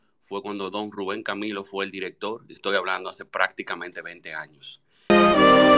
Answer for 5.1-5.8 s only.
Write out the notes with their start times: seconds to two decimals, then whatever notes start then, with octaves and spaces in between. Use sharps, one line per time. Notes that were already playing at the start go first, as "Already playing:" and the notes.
Already playing: F3 G#3 D#5
5.35 D#3 G3 C4 D5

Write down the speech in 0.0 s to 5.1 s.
fue cuando don Rubén Camilo fue el director, estoy hablando hace prácticamente 20 años.